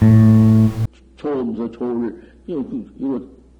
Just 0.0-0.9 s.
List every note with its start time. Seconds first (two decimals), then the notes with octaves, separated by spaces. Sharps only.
0.02 A2